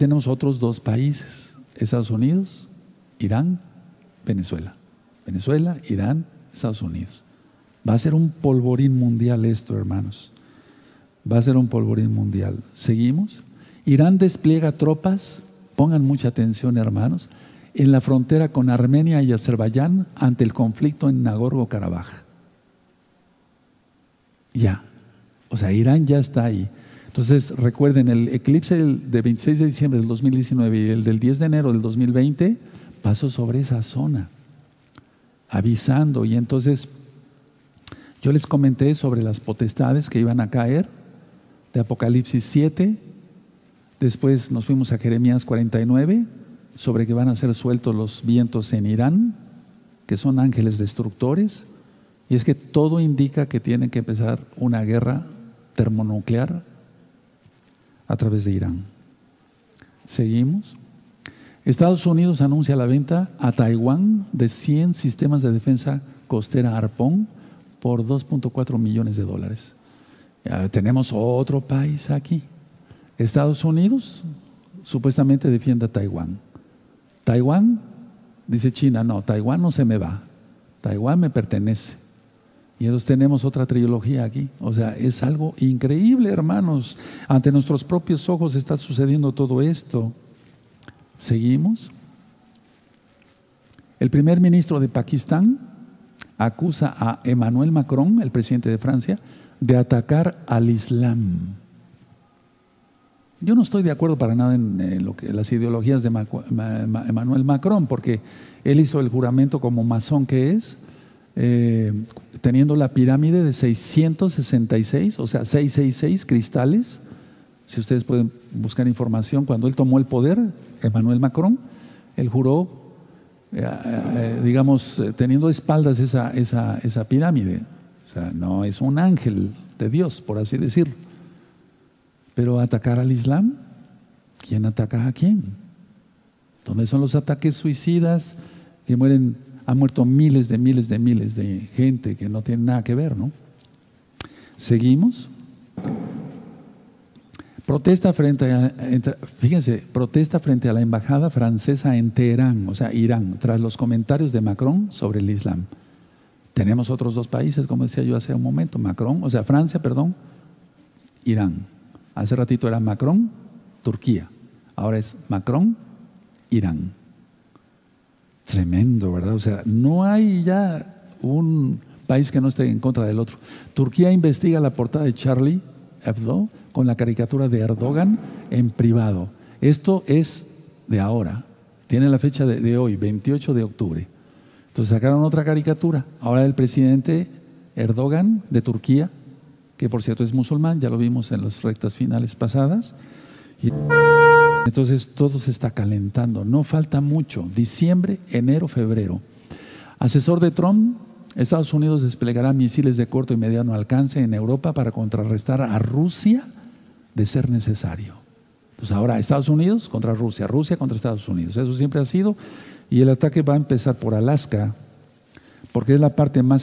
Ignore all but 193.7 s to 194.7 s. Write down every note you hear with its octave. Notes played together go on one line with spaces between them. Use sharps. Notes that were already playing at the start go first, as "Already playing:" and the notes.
Already playing: E1 D2 D3
A#4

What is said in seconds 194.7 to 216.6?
entonces todo se está calentando. No falta mucho. Diciembre, enero, febrero. Asesor de Trump, Estados Unidos desplegará misiles de corto y mediano alcance en Europa para contrarrestar a Rusia de ser necesario. Pues ahora Estados Unidos contra Rusia, Rusia contra Estados Unidos. Eso siempre ha sido. Y el ataque va a empezar por Alaska, porque es la parte más